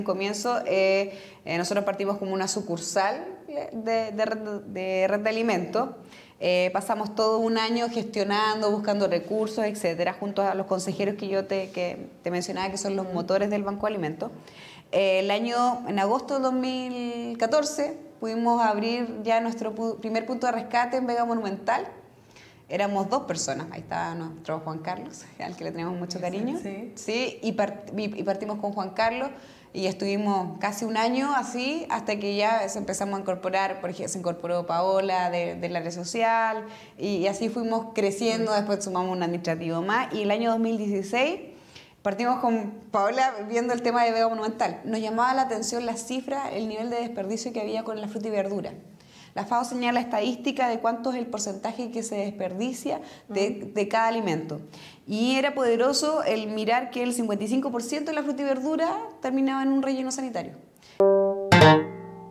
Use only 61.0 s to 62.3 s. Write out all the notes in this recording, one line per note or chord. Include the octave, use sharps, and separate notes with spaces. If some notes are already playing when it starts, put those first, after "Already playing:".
Already playing: G3
F3
D#3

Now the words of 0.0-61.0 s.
comienzo, eh, eh, nosotros partimos como una sucursal de, de, red, de alimentos. pasamos todo un año gestionando, buscando recursos, etcétera, junto a los consejeros que yo te, que te mencionaba, que son los motores del Banco de Alimentos. El año, en agosto de 2014, pudimos abrir ya nuestro primer punto de rescate en Vega Monumental. Éramos dos personas, ahí estaba nuestro Juan Carlos, al que le tenemos mucho cariño. Sí, sí y, partimos con Juan Carlos y estuvimos casi un año así hasta que ya empezamos a incorporar, por ejemplo, se incorporó Paola de, del área social y, así fuimos creciendo, después sumamos un administrativo más y el año 2016 Partimos con Paola viendo el tema de Vega Monumental. Nos llamaba la atención la cifra, el nivel de desperdicio que había con la fruta y verdura. La FAO señala estadística de cuánto es el porcentaje que se desperdicia de, de cada alimento. Y era poderoso el mirar que el 55% de la fruta y verdura terminaba en un relleno sanitario